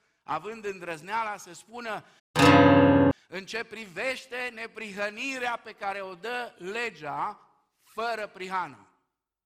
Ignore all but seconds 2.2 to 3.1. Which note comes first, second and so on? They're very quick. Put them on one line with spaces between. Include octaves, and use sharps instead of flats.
E2 C#3 G2 F3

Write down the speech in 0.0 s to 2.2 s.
având îndrăzneala să spună